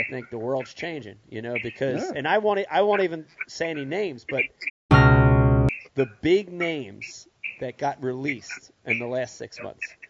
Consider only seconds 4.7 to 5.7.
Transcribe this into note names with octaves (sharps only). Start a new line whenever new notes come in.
C#2 B2 F6 A#6